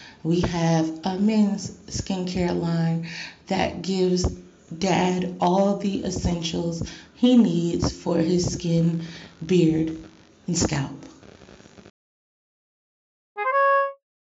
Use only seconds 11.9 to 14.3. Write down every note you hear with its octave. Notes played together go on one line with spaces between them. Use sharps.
G#4
C5
C#5